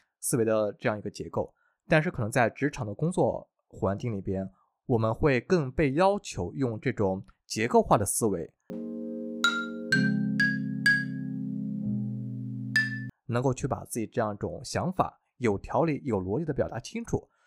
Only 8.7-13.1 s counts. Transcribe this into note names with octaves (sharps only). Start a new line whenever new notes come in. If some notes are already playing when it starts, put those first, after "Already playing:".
Already playing: F#3 A#3 D#4 G#4 C5
F6
C#3 F3 G#3 C4 G6
G#6
G#6
B2 G#3 C4
A6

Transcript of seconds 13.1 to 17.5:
能够去把自己这样一种想法有条理、有逻辑的表达清楚，